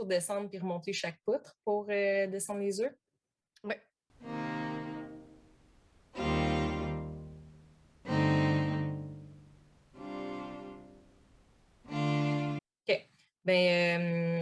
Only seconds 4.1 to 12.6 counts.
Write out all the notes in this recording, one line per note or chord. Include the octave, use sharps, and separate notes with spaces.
C3 D#3 A#3 D#4
D#2 D#3 G3 C4 F4
G2 D3 A3 C4 D#4
C3 G3 D4 F4
D3 A3 D4 F4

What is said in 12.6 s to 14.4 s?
OK. Ben,